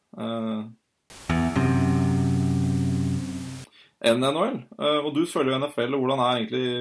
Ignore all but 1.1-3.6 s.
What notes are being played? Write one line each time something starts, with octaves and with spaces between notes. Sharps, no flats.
E2
F#2 C3